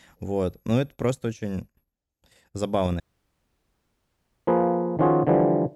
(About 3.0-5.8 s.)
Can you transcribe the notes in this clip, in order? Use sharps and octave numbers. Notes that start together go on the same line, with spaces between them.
F3 A#3 G#4 B4
D#3 F3 C#4 F4 F#4 G#4
D3 E3 F3 G3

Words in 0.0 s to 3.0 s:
Вот. Но это просто очень забавно.